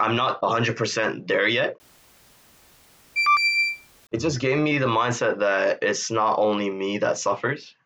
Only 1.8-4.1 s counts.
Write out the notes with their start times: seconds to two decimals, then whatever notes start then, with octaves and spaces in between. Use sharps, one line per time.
3.16 D7
3.26 D6
3.37 D7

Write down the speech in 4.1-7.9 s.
It just gave me the mindset that it's not only me that suffers.